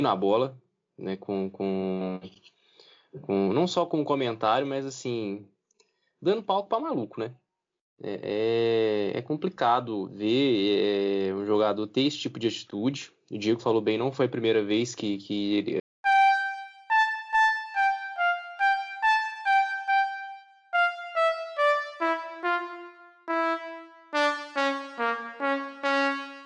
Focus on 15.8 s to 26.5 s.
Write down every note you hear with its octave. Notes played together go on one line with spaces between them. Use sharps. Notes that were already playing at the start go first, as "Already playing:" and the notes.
G5
A5
A5
G5
F5
G5
A5
G5
G5
F5
E5
D5
E4
F4
E4
D4
C#4
A#3
C#4
C#4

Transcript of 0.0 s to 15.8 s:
na bola, né, com, com, com não só com comentário, mas assim, dando palco para maluco, né? É, é, é, complicado ver é, um jogador ter esse tipo de atitude. O Diego falou bem, não foi a primeira vez que, que